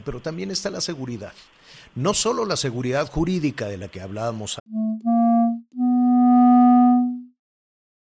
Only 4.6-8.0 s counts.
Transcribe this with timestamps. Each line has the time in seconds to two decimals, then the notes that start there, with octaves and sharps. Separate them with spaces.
4.69 A3
5.05 A#3
5.76 B3